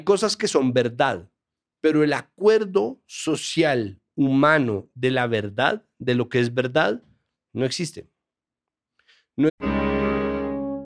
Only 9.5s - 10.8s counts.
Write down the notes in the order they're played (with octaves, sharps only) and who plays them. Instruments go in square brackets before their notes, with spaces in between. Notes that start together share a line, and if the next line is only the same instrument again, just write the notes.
[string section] C#2 G3 [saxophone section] D#3 G#3 [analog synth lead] C#4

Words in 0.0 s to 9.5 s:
cosas que son verdad, pero el acuerdo social humano de la verdad, de lo que es verdad, no existe. No